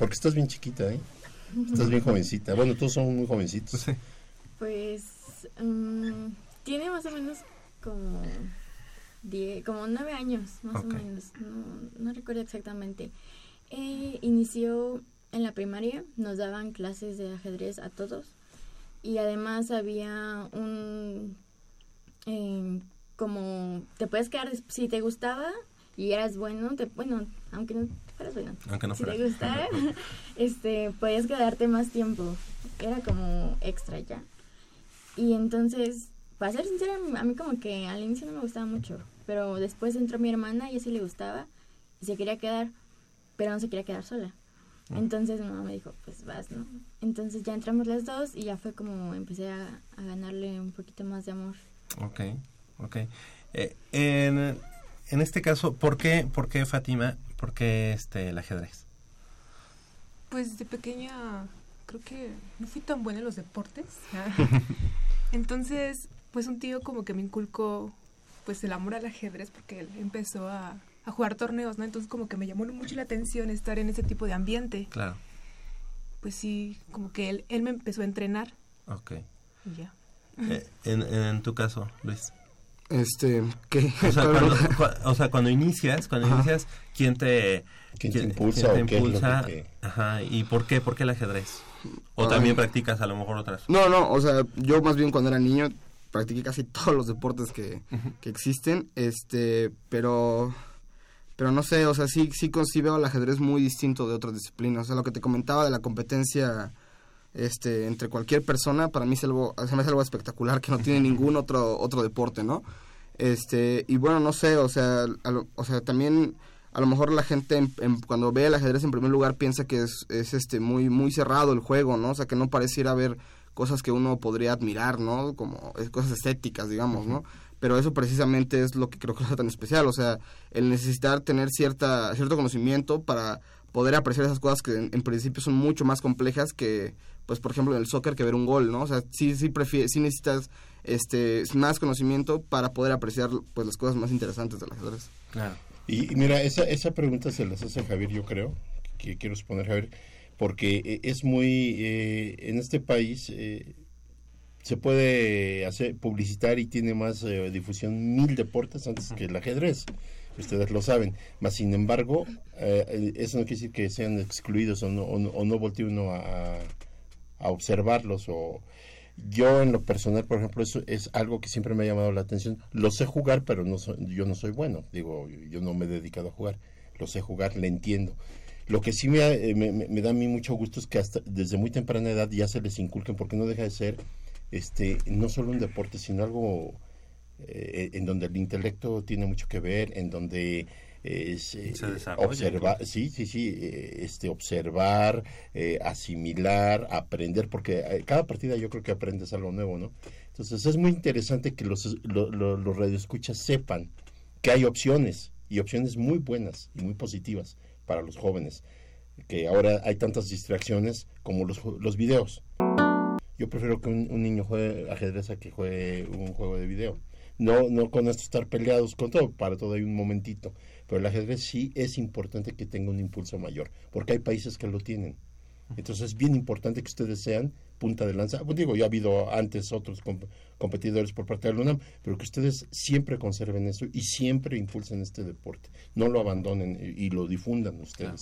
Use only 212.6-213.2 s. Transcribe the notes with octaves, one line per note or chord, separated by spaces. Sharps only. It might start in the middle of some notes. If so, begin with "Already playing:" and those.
Already playing: F#3 A3 B3
D4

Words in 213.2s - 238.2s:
Yo prefiero que un, un niño juegue ajedrez a que juegue un juego de video. No, no con esto estar peleados con todo, para todo hay un momentito. Pero el ajedrez sí es importante que tenga un impulso mayor, porque hay países que lo tienen. Entonces es bien importante que ustedes sean punta de lanza. Pues digo, ya ha habido antes otros comp- competidores por parte de la UNAM, pero que ustedes siempre conserven eso y siempre impulsen este deporte. No lo abandonen y, y lo difundan ustedes.